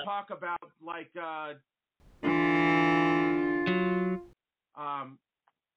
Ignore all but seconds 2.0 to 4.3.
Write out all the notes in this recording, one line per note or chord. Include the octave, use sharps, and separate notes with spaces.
D3 E3 F4
F#3